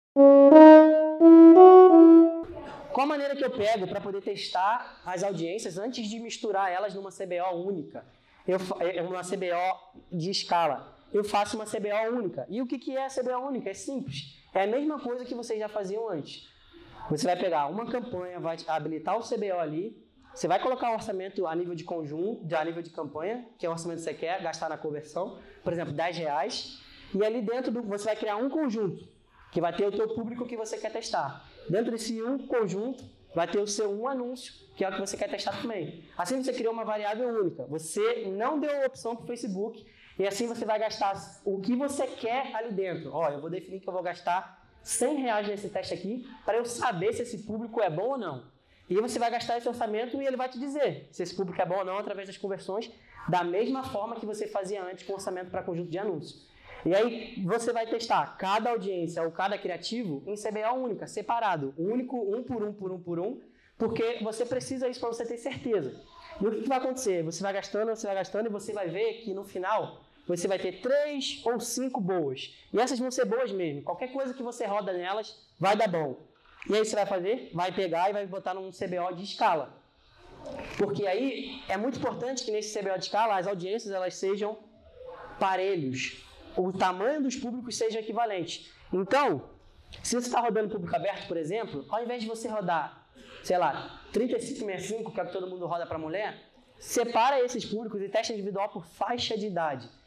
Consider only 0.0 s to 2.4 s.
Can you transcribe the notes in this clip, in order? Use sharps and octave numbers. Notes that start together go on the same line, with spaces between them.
C#4
D#4
E4
F#4
E4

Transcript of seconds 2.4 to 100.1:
qual a maneira que eu pego para poder testar as audiências antes de misturar elas numa CBO única? Eu, é, uma CBO de escala. Eu faço uma CBO única. E o que, que é a CBO única? É simples. É a mesma coisa que vocês já faziam antes. Você vai pegar uma campanha, vai habilitar o CBO ali, você vai colocar o orçamento a nível de conjunto, a nível de campanha, que é o orçamento que você quer gastar na conversão, por exemplo, 10 reais. E ali dentro do, você vai criar um conjunto, que vai ter o teu público que você quer testar. Dentro desse um conjunto, vai ter o seu um anúncio, que é o que você quer testar também. Assim você criou uma variável única. Você não deu opção para o Facebook e assim você vai gastar o que você quer ali dentro. Ó, eu vou definir que eu vou gastar 100 reais nesse teste aqui para eu saber se esse público é bom ou não. E você vai gastar esse orçamento e ele vai te dizer se esse público é bom ou não através das conversões, da mesma forma que você fazia antes com orçamento para conjunto de anúncios. E aí você vai testar cada audiência ou cada criativo em CBO única, separado, único, um por um, por um, por um, porque você precisa isso para você ter certeza. E o que, que vai acontecer? Você vai gastando, você vai gastando e você vai ver que no final você vai ter três ou cinco boas. E essas vão ser boas mesmo. Qualquer coisa que você roda nelas vai dar bom. E aí você vai fazer? Vai pegar e vai botar num CBO de escala. Porque aí é muito importante que nesse CBO de escala as audiências elas sejam parelhos o tamanho dos públicos seja equivalente. Então, se você está rodando público aberto, por exemplo, ao invés de você rodar, sei lá, 3565, que é o que todo mundo roda para mulher, separa esses públicos e testa individual por faixa de idade.